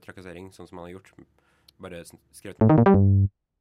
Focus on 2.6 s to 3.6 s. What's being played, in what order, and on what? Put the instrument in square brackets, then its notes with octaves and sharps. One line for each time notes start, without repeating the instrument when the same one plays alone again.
[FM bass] A2
D#3
A#2
G3
G2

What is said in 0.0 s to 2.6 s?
trakassering, sånn som han har gjort, bare skrevet